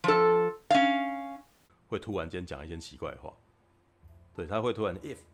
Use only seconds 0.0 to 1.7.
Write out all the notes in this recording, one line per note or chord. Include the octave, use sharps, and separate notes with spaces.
F3 A4
C#4 F5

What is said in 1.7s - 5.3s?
会突然间讲一些奇怪话，对，他会突然 if